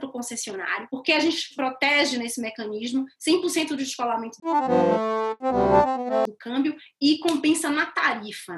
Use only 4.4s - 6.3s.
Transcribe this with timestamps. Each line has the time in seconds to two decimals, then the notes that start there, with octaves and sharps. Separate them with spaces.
4.45 E4
4.52 D4
4.59 C4
4.66 G2 F3 B3
4.88 A3
5.43 C4
5.50 D2 C3 G3 B3
5.71 D4
5.83 C4
5.96 B3
6.09 A3 C4